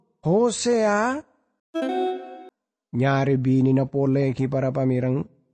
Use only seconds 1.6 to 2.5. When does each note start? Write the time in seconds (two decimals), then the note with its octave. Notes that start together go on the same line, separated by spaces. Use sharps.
1.75 E4
1.82 C4
1.89 F#4